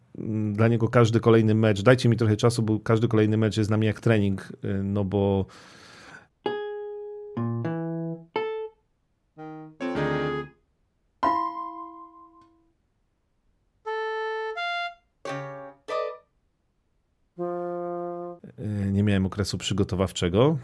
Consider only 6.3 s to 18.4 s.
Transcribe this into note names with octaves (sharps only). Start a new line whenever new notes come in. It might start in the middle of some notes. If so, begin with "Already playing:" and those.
G#4
A#2
E3
A4
D#3
F2 C4 C#5
D2 D#3 D4 D#4 G#4
E4 F5 B5 C6
A4
F5
C#3 G4 C#5
A4 B4 D5 D#5
F3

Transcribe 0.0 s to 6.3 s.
mm, dla niego każdy kolejny mecz, dajcie mi trochę czasu, bo każdy kolejny mecz jest dla mnie jak trening, e, no bo e,